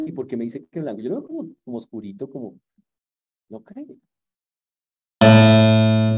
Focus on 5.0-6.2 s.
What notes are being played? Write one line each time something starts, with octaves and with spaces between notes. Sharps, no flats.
A2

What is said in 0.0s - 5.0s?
¿Y por qué me dice que es blanco? Yo lo veo como, como oscurito, como... No cree.